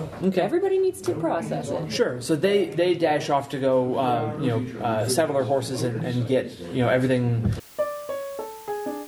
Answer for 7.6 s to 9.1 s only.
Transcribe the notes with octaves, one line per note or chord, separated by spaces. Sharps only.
D5
C#5
A4
G#4
D4